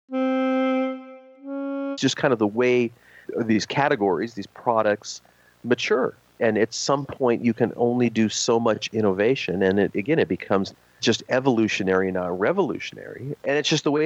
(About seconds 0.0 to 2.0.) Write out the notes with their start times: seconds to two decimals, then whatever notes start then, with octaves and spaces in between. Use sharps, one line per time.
0.11 C4
1.38 C#4